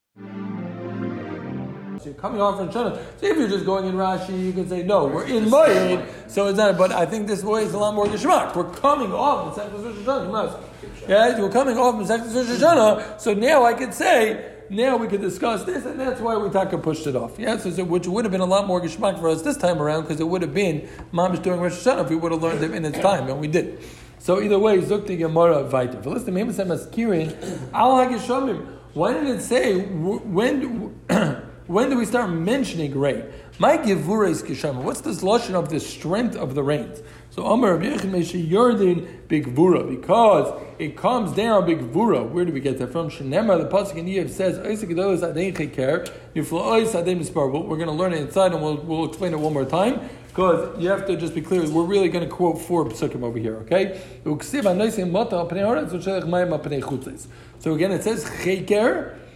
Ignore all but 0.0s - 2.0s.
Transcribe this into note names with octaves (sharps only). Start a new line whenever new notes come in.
A2 G3 D4
A2 F3 C4
A2 G3 C4 F4
G2 F3 A#3 D#4 G4
F2 C3 G3
F2 D3 G3